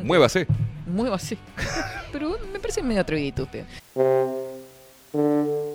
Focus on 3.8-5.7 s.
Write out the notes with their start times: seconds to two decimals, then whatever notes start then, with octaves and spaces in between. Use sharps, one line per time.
3.97 C3
5.14 D3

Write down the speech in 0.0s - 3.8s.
Muévase. Muevo así. Pero me parece medio atrevido usted.